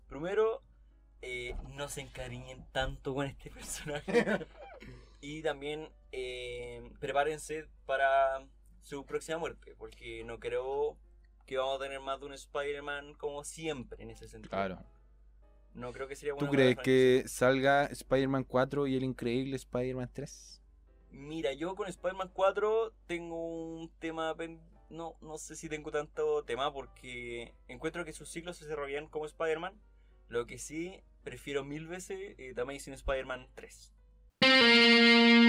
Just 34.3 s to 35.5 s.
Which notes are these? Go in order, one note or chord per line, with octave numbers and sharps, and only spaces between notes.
C4
A#3